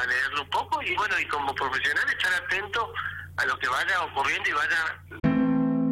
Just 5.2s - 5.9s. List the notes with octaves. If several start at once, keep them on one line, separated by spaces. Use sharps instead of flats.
E3 A3 C4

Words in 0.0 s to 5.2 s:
leerlo un poco y bueno, y como profesional estar atento a lo que vaya ocurriendo y vaya